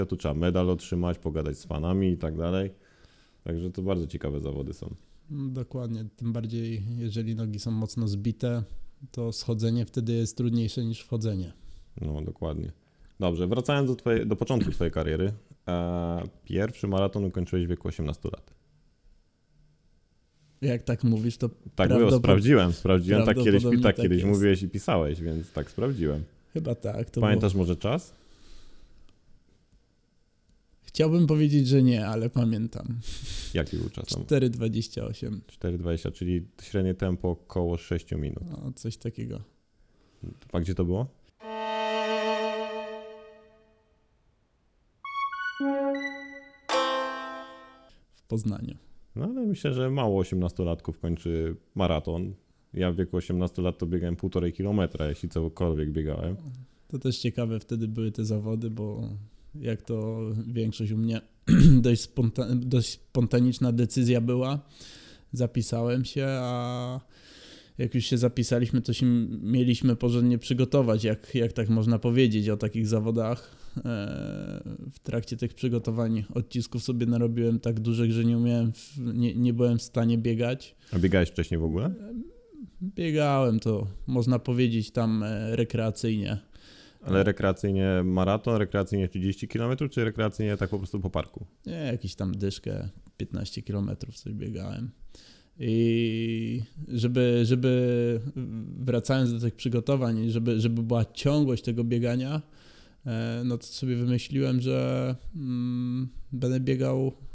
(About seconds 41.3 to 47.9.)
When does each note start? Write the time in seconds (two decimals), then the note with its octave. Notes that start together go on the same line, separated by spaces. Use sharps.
41.45 A3 D#5
45.04 C#6
45.32 F#6
45.60 C#4
45.95 B6
46.69 E3 A3 C4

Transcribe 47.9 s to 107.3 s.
w Poznaniu. No ale myślę, że mało 18-latków kończy maraton. Ja w wieku 18 lat to biegałem 1,5 kilometra, jeśli cokolwiek biegałem. To też ciekawe wtedy były te zawody, bo jak to większość u mnie dość, sponta- dość spontaniczna decyzja była. Zapisałem się, a jak już się zapisaliśmy, to się mieliśmy porządnie przygotować, jak, jak tak można powiedzieć o takich zawodach. W trakcie tych przygotowań odcisków sobie narobiłem tak dużych, że nie umiałem, nie, nie byłem w stanie biegać. A biegałeś wcześniej w ogóle? Biegałem to, można powiedzieć, tam e, rekreacyjnie. Ale rekreacyjnie maraton, rekreacyjnie 30 km, czy rekreacyjnie tak po prostu po parku? Nie, jakiś tam dyszkę, 15 km coś biegałem. I żeby, żeby wracając do tych przygotowań, żeby, żeby była ciągłość tego biegania, no to sobie wymyśliłem, że mm, będę biegał